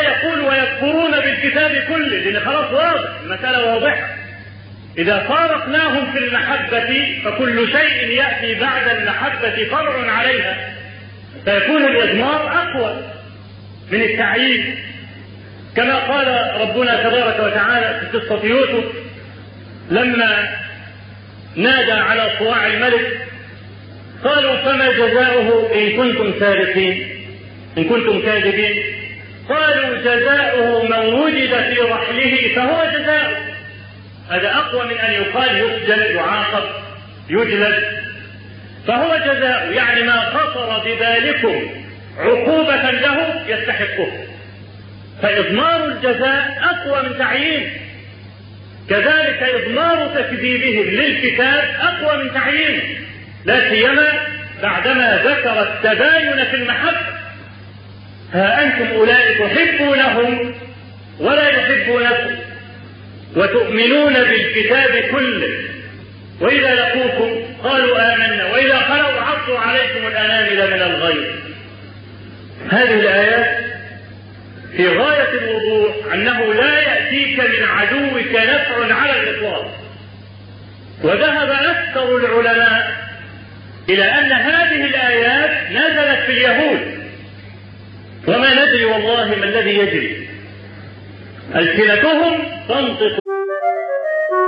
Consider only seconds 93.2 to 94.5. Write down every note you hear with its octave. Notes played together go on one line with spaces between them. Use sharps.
G4
D5
F5
E5
C#5
D#5
F#4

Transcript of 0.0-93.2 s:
يقول ويكفرون بالكتاب كله. لأن خلاص واضح المسألة واضحة. إذا فارقناهم في المحبة فكل شيء يأتي بعد المحبة فرع عليها. فيكون الإضمار أقوى من التعيين. كما قال ربنا تبارك وتعالى في قصة يوسف لما نادى على صواع الملك قالوا فما جزاؤه إن كنتم سارقين إن كنتم كاذبين؟ قالوا جزاؤه من وجد في رحله فهو جزاؤه. هذا أقوى من أن يقال يسجن يعاقب يجلد. فهو جزاؤه يعني ما خطر ببالكم عقوبة له يستحقه. فإضمار الجزاء أقوى من تعيين. كذلك إضمار تكذيبهم للكتاب أقوى من تعيين. لا سيما بعدما ذكر التباين في المحبة. ها أنتم أولئك تحبونهم ولا يحبونكم وتؤمنون بالكتاب كله. وإذا لقوكم قالوا آمنا. وإذا خلوا عضوا عليكم الأنامل من الغيظ. هذه الآيات في غاية الوضوح أنه لا يأتيك من عدوك نفع على الإطلاق. وذهب أكثر العلماء إلى أن هذه الآيات نزلت في اليهود. وما ندري والله ما الذي يجري. ألسنتهم تنطق